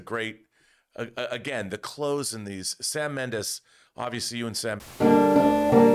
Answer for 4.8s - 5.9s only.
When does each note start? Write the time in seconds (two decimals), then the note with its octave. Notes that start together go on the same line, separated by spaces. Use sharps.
5.00 D3 G3 A#3 D4
5.36 D2 D4
5.72 D3 G3 A#3 D4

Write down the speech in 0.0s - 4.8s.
great, uh, again, the clothes in these Sam Mendes, obviously you and Sam